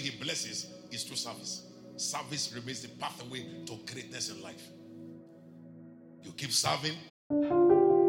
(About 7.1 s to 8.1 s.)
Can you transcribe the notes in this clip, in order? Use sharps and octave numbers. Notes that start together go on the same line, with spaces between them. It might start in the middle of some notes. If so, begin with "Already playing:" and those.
D4
F4
G4
F4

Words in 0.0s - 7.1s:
He blesses is through service. Service remains the pathway to greatness in life. You keep serving,